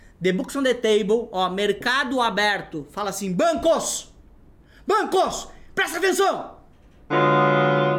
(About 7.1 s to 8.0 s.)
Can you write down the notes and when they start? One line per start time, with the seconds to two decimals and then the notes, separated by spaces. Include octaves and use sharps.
7.11 D3 F#3 G#3 B3 F4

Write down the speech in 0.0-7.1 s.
The books on the table, ó, mercado aberto. Fala assim: bancos! Bancos! Presta atenção!